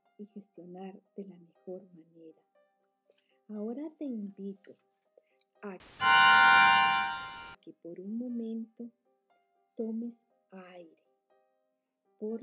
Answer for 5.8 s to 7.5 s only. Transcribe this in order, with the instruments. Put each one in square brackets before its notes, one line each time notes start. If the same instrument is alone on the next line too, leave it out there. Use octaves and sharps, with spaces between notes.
[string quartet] G5 A#5 C6 F6 F#6 A6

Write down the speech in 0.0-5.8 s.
y gestionar de la mejor manera. Ahora te invito a